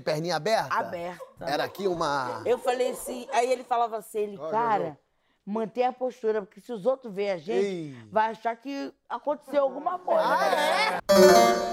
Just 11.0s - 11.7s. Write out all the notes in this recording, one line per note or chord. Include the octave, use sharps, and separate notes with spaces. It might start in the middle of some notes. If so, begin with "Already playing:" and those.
G3
F#3
D4
F3
A#3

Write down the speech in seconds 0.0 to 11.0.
Perninha aberta? Aberta. Era aqui uma... Eu falei assim, aí ele falava assim, ele, cara, mantém a postura, porque se os outros verem a gente, Ei. vai achar que aconteceu alguma coisa. Ah, é?